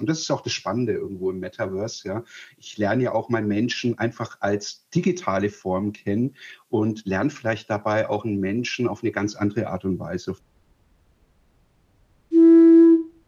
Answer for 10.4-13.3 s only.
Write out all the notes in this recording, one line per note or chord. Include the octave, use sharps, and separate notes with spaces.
E4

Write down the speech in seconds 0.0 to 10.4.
Und das ist auch das Spannende irgendwo im Metaverse, ja. Ich lerne ja auch meinen Menschen einfach als digitale Form kennen und lerne vielleicht dabei auch einen Menschen auf eine ganz andere Art und Weise, auf